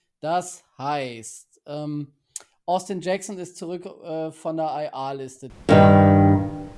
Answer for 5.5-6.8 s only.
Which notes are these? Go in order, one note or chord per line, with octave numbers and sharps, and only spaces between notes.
G2 D#3 G3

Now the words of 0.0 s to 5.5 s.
Das heißt, ähm, Austin Jackson ist zurück äh, von der IA-Liste.